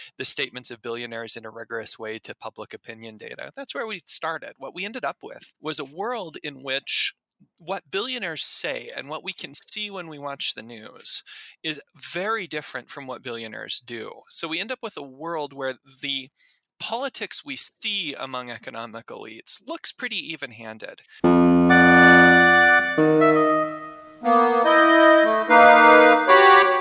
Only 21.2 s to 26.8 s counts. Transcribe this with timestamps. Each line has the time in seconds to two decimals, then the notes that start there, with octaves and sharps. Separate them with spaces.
21.24 F2
21.70 D5 F#5 D6
22.98 D#3
23.20 E5
23.35 D#5
24.24 A#3 B3
24.65 E4 D#5 G6
25.24 A3
25.49 A#3 D#4 B4 F5
26.28 F#4 G4 C#5 B5 D6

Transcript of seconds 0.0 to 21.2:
the statements of billionaires in a rigorous way to public opinion data. That's where we started. What we ended up with was a world in which what billionaires say and what we can see when we watch the news is very different from what billionaires do. So we end up with a world where the politics we see among economic elites looks pretty even handed.